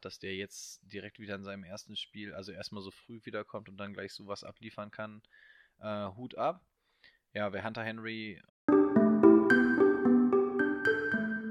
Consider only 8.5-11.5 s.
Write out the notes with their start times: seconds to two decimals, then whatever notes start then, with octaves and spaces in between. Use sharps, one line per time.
8.68 D4 G4
8.96 A3
9.23 E4 G4
9.50 B3 G6
9.78 D4 G4
10.05 B3
10.33 G4
10.59 D4 G6
10.85 A4 G6
11.12 A3 G6